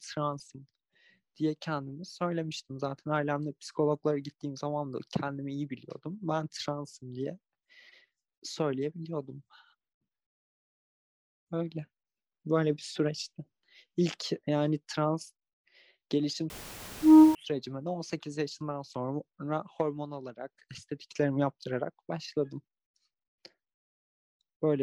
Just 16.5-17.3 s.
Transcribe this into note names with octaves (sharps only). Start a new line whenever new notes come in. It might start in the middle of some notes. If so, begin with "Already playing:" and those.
D#4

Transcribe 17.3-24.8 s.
sürecime de 18 yaşından sonra hormon olarak estetiklerimi yaptırarak başladım. Böyle